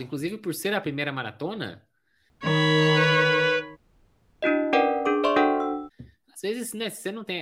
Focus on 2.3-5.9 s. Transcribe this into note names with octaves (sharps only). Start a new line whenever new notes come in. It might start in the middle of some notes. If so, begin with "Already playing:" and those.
D#3 C#5 B5
B4
D4 E4 F#4 D#5
C#4 A#4 B4 D5 F#5 G5
D4 G#4 D6
C5 D5 E5 C6 C#6
D4 F#4 A4 C5 F#5 G5
E6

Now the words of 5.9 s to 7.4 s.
às vezes, né, você não tem.